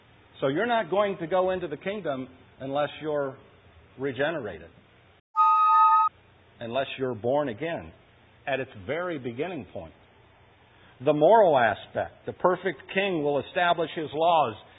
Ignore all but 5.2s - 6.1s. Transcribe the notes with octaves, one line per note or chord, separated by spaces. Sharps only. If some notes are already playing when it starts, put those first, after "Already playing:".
A5 D#6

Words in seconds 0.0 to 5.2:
So you're not going to go into the kingdom unless you're regenerated,